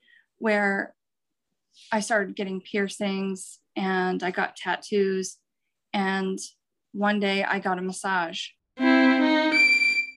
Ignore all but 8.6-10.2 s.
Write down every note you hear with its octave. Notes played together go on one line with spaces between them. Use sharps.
C4 E4
D#4
D7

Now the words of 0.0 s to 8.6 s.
where I started getting piercings and I got tattoos. And one day I got a massage